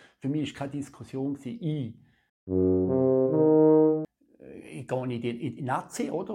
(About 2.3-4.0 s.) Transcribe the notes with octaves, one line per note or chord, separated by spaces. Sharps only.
F#2
C3
D#3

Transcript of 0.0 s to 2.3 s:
für mich war keine Diskussion, gewesen, ich